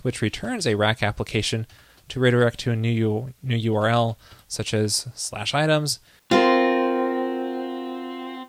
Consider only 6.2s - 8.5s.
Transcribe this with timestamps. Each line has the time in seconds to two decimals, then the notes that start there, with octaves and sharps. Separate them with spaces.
6.31 C4 F4 F#4 A#4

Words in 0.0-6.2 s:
which returns a rack application to redirect to a new, new URL, such as slash items,